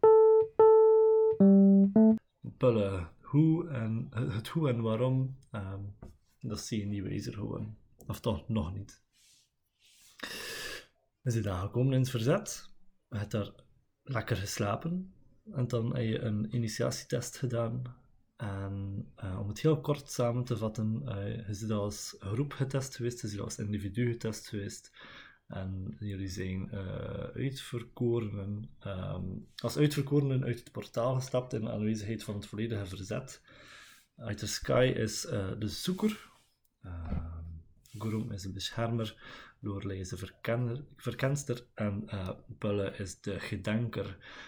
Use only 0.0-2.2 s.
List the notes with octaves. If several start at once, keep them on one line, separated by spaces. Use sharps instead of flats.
A4
A4
G3
A3